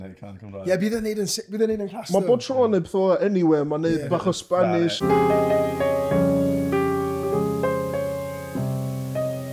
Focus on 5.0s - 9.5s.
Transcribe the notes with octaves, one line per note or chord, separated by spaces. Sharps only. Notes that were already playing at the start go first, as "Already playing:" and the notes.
Already playing: F2 C#3 G#3 C4 G4
G#4
D#5
D#5
C#5
F2 C#3 G3 C#4 C#5
G4
G4
F2 C#3 G#3 G#4
C5
C#5
C3 G3 C4
D#5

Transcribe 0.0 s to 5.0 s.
neud can Cymraeg. Ie, yeah, bydd e'n neud yn bydd e'n neud yn rhastr. Mae bod tro yn neud pethau anywhere, mae'n neud yeah. bach o Spanish